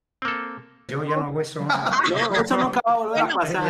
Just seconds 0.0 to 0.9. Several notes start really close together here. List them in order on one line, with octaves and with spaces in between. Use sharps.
C4 A#3 A4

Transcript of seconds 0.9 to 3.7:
Yo ya no hago eso. no, eso nunca va a volver a Bueno, Le pasar.